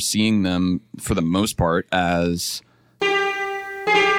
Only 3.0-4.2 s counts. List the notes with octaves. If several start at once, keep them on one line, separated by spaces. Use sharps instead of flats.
G4
G#4
G4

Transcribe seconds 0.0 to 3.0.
seeing them for the most part as